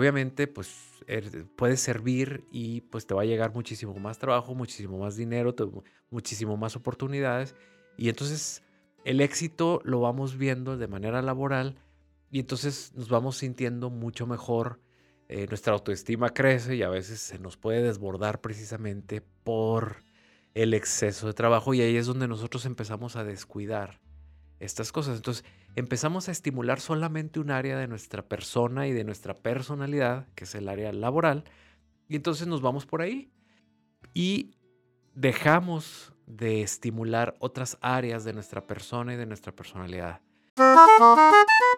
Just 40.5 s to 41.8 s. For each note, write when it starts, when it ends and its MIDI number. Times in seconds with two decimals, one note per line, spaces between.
40.59 40.74 60
40.75 40.85 64
40.87 40.97 69
40.99 41.14 58
41.16 41.30 63
41.32 41.42 68
41.48 41.59 81
41.61 41.73 71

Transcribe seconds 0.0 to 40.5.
obviamente pues er, puedes servir y pues te va a llegar muchísimo más trabajo, muchísimo más dinero, muchísimo más oportunidades y entonces el éxito lo vamos viendo de manera laboral y entonces nos vamos sintiendo mucho mejor, eh, nuestra autoestima crece y a veces se nos puede desbordar precisamente por el exceso de trabajo y ahí es donde nosotros empezamos a descuidar estas cosas. Entonces empezamos a estimular solamente un área de nuestra persona y de nuestra personalidad, que es el área laboral, y entonces nos vamos por ahí y dejamos de estimular otras áreas de nuestra persona y de nuestra personalidad.